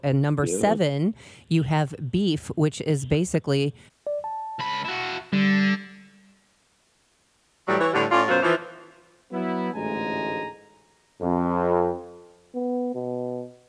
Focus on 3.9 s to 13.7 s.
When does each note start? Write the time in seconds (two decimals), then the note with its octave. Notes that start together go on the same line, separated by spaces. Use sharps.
4.07 D5
4.24 A5
4.59 C#2 B5
4.85 E4 F#4
5.33 D3 G3
7.68 A2 E3 F#3 G3
7.80 E3 C#5
7.93 A2 D3 G3
8.11 A2 C#4 F4 D5
8.28 F#2 B2 F#3 F4 F#4 C5
8.42 E3 F3
9.32 F#3 B3 E4
9.74 A1 D2 G#2 G#3 G#5 A#5
11.20 F2
12.54 B3
12.94 B2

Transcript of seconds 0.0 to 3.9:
And number yeah. seven, you have Beef, which is basically